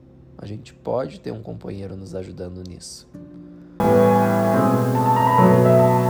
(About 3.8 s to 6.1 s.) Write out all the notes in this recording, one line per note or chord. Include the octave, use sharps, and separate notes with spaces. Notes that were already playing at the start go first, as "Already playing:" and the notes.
Already playing: A2 E3 G3 B3 G#5
G#5
B2 G#3 C4
A5
A5
A#5
B5
B2 F#3 A3
E5
A5